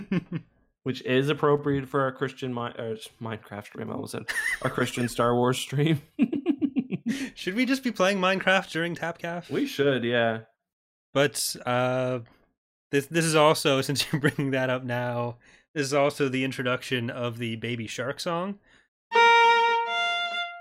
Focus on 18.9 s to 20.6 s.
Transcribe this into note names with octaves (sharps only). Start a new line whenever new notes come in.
A#4
F5